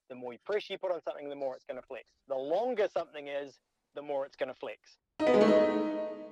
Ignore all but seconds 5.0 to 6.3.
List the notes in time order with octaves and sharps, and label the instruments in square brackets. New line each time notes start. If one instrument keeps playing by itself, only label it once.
[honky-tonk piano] D#4
B3
G#3
A3
D#4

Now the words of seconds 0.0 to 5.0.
The more pressure you put on something, the more it's going to flex. The longer something is, the more it's going to flex.